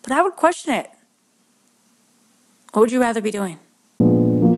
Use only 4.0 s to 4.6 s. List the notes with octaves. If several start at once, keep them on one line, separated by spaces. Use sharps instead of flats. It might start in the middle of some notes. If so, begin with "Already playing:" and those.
Already playing: A#2 F3 G#3 B3 D4
F3 A#3